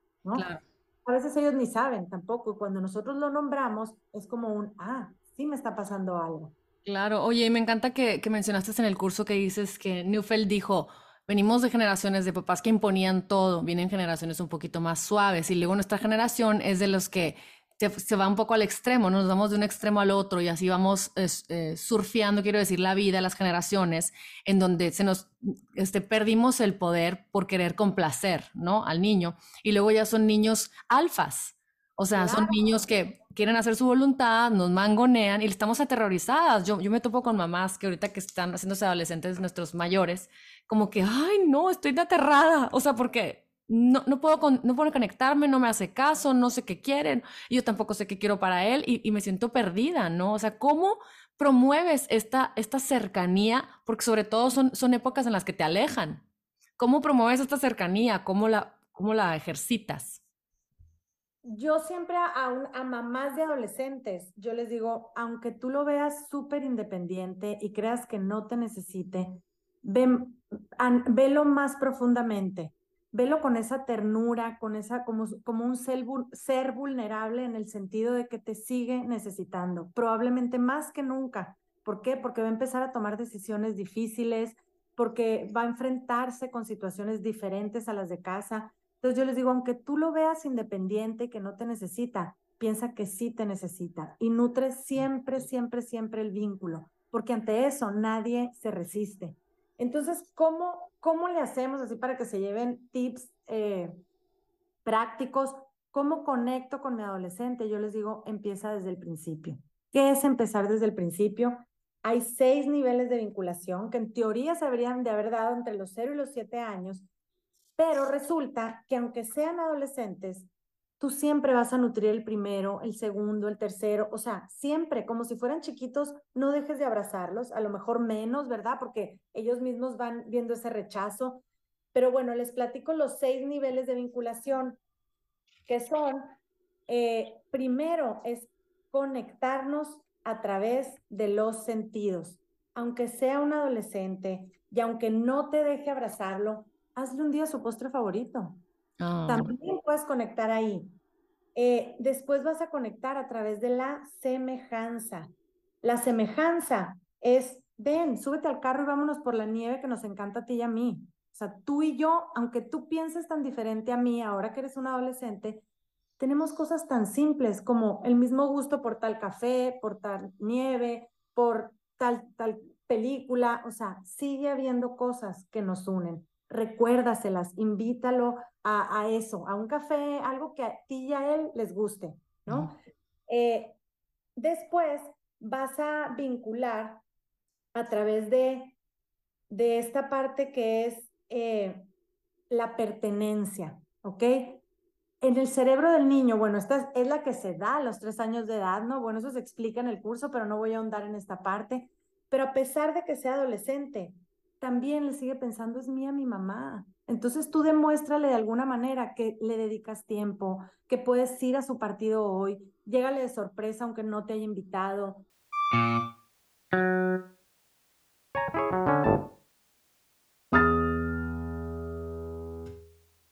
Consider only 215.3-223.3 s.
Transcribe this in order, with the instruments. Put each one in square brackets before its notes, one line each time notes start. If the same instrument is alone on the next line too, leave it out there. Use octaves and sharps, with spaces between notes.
[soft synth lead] D6
[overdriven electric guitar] A#2
[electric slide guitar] F#3
[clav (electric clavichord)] C#5 G#5 A#5
E4 G#4 C#5
F#3
D3 C#4
G1 A2 A5
[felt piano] E2 D#6 F6 A6